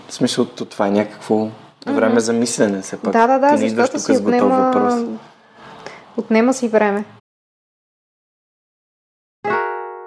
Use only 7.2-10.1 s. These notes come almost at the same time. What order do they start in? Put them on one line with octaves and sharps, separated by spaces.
G#4 E5 F#4 A#4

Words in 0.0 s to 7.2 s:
В смисъл, то това е някакво време за мислене. Все пак. Да, да, да, Ти не защото тук си отнема... въпрос. Отнема си време.